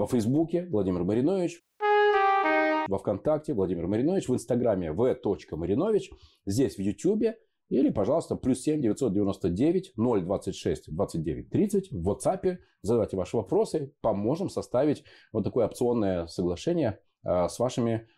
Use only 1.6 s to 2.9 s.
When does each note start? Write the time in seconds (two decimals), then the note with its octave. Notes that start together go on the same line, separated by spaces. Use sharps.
1.82 G#4
2.13 G4
2.44 D#4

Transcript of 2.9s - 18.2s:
во Вконтакте Владимир Маринович, в Инстаграме v.маринович, здесь в Ютьюбе или, пожалуйста, плюс 7 999 026 29 30 в WhatsApp. Задавайте ваши вопросы. Поможем составить вот такое опционное соглашение а, с вашими